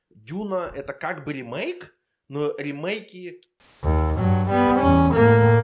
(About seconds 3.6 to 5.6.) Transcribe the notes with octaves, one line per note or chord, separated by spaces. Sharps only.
D#2
G2 F#3
G3 B3
E2 C#4
A2 A#3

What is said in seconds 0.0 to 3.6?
Дюна это как бы ремейк, но ремейки